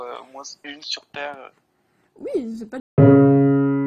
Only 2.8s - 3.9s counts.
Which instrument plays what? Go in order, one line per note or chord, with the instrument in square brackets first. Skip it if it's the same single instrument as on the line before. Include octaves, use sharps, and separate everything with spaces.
[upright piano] C#3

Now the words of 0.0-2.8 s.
euh, au moins une sur Terre. Oui, j'ai pas